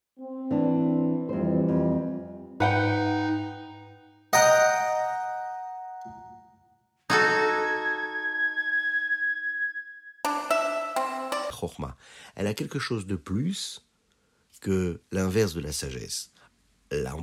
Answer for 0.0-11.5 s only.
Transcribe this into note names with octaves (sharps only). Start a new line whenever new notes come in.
C4
E3 D4
F2 E3 G3 C5
F2
G#2 D#4 B4 F#5 G5
D#5 F#5 G5 A#5 F#6
D#4 F#4 A4 G#6
D4
E5
C4
D5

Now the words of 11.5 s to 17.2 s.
chochma, elle a quelque chose de plus que l'inverse de la sagesse. Là, on